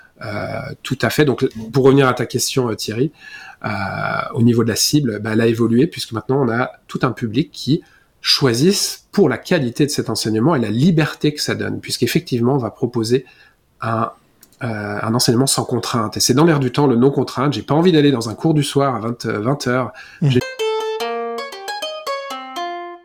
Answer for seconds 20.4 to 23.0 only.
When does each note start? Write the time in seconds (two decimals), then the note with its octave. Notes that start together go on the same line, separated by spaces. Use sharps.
20.41 C5
20.59 A4
20.80 A4
21.00 A#3
21.38 C#5
21.52 G4
21.68 G#5
21.82 D#5
22.07 C#5
22.30 C4
22.56 F4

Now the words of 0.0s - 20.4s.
euh, tout à fait. Donc pour revenir à ta question euh, Thierry, euh, au niveau de la cible, bah, elle a évolué puisque maintenant on a tout un public qui choisissent pour la qualité de cet enseignement et la liberté que ça donne, puisqu'effectivement, on va proposer un, euh, un enseignement sans contrainte. Et c'est dans l'air du temps, le non-contrainte. J'ai pas envie d'aller dans un cours du soir à 20, euh, 20 heures, j'ai